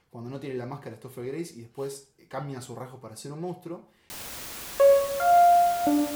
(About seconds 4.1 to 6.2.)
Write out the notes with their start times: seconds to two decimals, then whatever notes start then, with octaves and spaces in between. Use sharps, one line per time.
4.80 C#5
5.20 F5
5.87 D4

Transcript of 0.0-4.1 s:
cuando no tiene la máscara es Topher Grace, y después cambia sus rasgos para ser un monstruo.